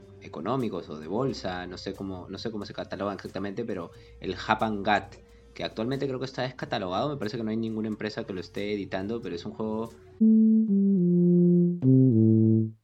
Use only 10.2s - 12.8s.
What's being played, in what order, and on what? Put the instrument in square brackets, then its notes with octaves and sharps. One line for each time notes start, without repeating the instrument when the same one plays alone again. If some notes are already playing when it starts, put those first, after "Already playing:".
Already playing: [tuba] A3
G3
F3
C3
A2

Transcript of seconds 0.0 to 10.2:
económicos o de bolsa, no sé cómo, no sé cómo se catalogan exactamente, pero el Japan Gat, que actualmente creo que está descatalogado, me parece que no hay ninguna empresa que lo esté editando, pero es un juego